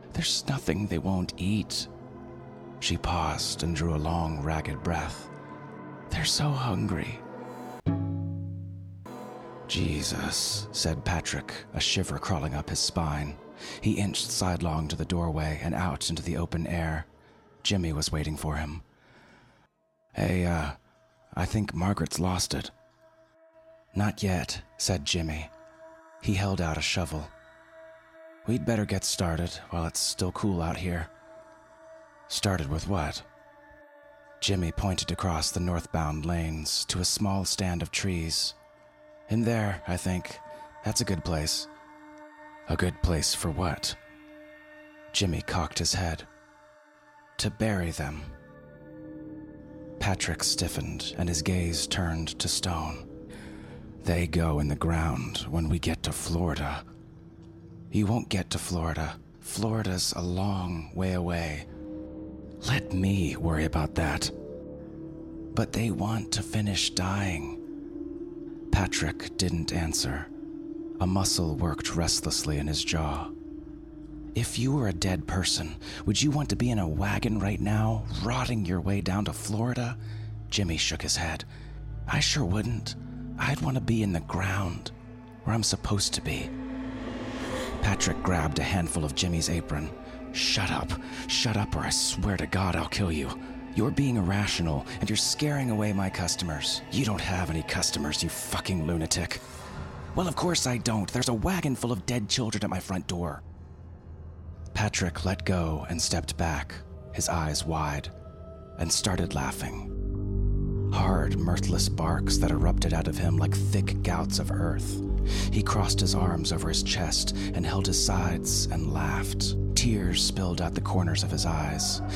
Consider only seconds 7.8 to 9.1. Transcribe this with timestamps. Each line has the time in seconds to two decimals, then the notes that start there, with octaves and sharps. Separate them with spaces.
7.86 G2 E3 C#4